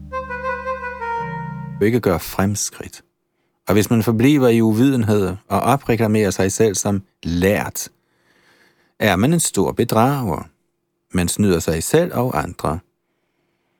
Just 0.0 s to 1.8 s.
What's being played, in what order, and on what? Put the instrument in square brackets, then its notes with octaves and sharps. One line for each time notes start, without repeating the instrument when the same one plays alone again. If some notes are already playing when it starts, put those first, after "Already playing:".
Already playing: [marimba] D2 D3 G3
[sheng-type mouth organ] C5
B4
C5
B4
C5
B4
A#4
[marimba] C#3 E3 G3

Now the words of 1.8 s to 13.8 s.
ikke gøre fremskridt. Og hvis man forbliver i uvidenhed og opreklamerer sig selv som lært, er man en stor bedrager. Man snyder sig selv og andre.